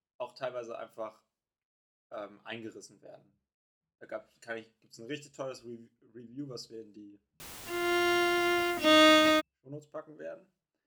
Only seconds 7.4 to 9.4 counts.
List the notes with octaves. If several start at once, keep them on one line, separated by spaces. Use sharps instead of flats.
F4
D#4